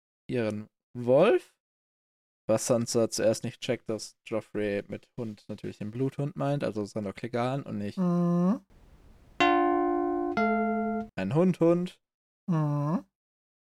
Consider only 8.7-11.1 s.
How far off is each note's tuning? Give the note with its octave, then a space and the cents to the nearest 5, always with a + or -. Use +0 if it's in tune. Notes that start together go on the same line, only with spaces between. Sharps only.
D4 +0 F4 +5 F#5 +30
A3 -45 A4 +0 F5 -15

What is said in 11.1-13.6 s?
ein Hund-Hund. Mhm.